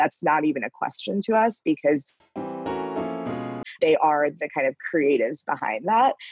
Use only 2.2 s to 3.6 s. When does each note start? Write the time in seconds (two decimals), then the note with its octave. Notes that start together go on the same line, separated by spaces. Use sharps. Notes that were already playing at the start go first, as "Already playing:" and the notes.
2.36 E3 G3 C4
2.66 E3 A3 C#4 F#4 A#4
2.96 F3 A#3 C#4 E4 A4
3.26 B2 G#3 C#4 F4 G#4